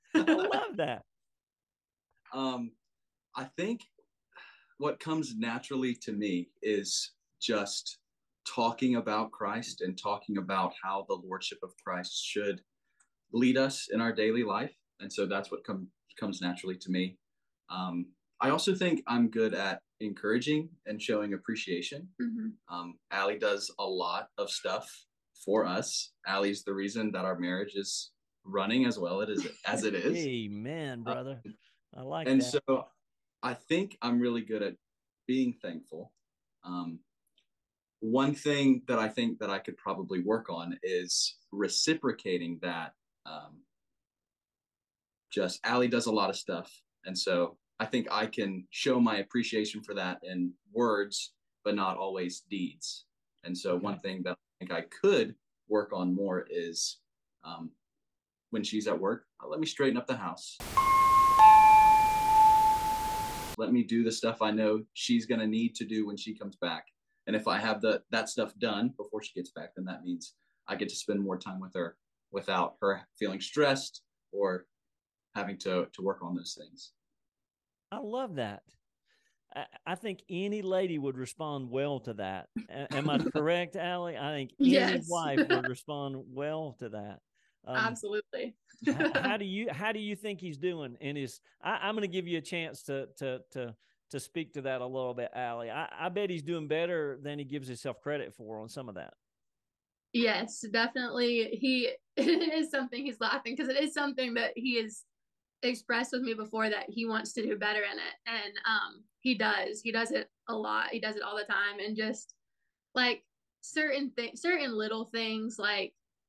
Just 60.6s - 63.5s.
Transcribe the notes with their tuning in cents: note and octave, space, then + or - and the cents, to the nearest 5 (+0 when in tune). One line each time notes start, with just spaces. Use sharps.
C6 +45
A5 -25
A5 -15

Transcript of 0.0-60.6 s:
I love that. Um, I think what comes naturally to me is just talking about Christ and talking about how the lordship of Christ should lead us in our daily life. And so that's what com- comes naturally to me. Um, I also think I'm good at encouraging and showing appreciation. Mm-hmm. Um, Allie does a lot of stuff for us. Allie's the reason that our marriage is running as well as it, as it is. Amen, brother. I like that. and that. so I think I'm really good at being thankful. Um, one thing that I think that I could probably work on is reciprocating that. Um, just Allie does a lot of stuff, and so I think I can show my appreciation for that in words, but not always deeds. And so okay. one thing that I think I could work on more is um, when she's at work, oh, let me straighten up the house.